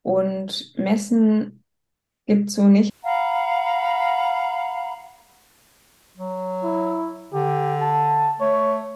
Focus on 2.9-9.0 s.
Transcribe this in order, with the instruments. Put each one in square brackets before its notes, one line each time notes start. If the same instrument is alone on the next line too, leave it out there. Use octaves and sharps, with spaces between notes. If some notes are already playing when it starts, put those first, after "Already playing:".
[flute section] F5 F#5 A#5 B5
[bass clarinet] F#3
[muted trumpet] E4
[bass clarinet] D3 [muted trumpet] G4
[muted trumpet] A5
[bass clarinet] A3 [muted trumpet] C#5